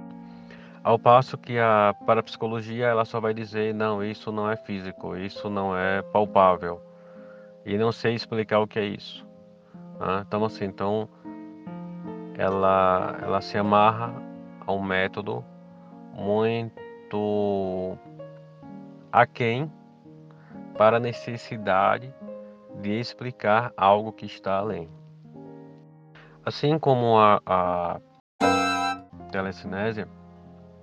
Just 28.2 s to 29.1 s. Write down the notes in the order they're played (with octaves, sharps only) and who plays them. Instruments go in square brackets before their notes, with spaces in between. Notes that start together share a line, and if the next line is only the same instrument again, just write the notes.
[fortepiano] F#2 [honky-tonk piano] B4 F5 [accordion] G5 [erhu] E6